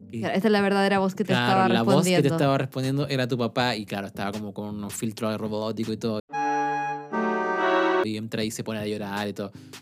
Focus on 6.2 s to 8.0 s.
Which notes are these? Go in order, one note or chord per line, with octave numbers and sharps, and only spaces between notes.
D3 G#5
F#3 A3 D#4 G4
E4 F#4 C#5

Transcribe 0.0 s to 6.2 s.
Claro, Esta es la verdadera voz que te claro, estaba la voz que respondiendo. te estaba respondiendo era tu papá. Y claro, estaba como con un filtro robótico y todo.